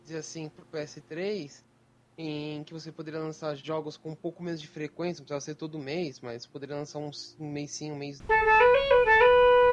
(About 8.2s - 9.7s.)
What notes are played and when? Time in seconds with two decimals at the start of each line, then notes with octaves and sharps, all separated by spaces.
8.29 A4
8.44 A4
8.60 B4
8.74 C#5
8.90 B4
9.05 A4
9.20 B4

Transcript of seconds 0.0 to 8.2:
dizer assim, pro PS3. Em que você poderia lançar jogos com um pouco menos de frequência, não precisava ser todo mês, mas poderia lançar um, um mês sim, um mês